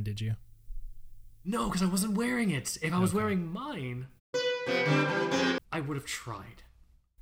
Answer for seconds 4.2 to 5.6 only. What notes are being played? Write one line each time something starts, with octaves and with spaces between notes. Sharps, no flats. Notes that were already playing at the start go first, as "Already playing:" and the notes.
B4
C3 F3 B3
D3 G3 C4
E3 G3
F2 G#3 C4